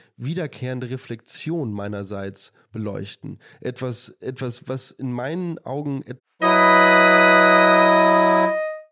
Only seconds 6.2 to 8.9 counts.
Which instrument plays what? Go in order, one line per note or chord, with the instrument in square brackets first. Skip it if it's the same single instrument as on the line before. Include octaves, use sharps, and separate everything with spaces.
[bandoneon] F#3 E4 [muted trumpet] B4 [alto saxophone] D#5 [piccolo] D#6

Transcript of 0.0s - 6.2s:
wiederkehrende Reflexion meinerseits beleuchten. Etwas, etwas etwas, was in meinen Augen